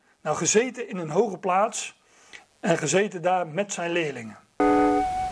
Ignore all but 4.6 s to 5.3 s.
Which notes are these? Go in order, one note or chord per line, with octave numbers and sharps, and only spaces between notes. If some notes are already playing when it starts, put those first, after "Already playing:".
Already playing: D4 G#4 B4 F#5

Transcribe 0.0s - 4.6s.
Nou, gezeten in een hoge plaats en gezeten daar met zijn leerlingen.